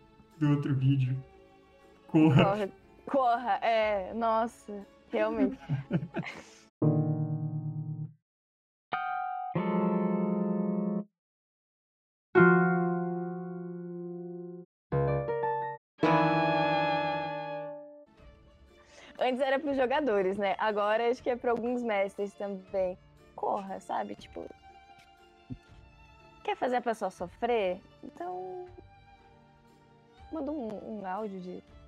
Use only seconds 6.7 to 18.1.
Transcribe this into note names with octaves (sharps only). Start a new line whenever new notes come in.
A#2 D3 D#3
F#5 G5 D#6 F6 G6
F3 F#3 G#3 A4
F3 F4 F#4
C#2
D5
A#4
A5
A#6
F2 D#3 E3 D4 E4 G#5